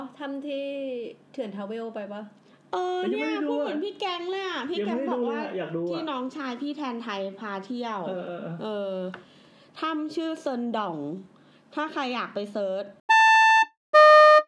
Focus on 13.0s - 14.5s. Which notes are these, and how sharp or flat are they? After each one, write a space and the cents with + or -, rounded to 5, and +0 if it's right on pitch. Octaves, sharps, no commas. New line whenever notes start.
A5 +15
D#5 -35